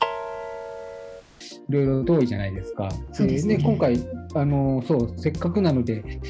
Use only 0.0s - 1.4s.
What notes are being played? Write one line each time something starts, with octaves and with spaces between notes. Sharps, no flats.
A#4 C#5 E5 A5 A#5 C6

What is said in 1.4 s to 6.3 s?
いろいろ遠いじゃないですか。そうですね、ね、今回、あの、そう、せっかくなので、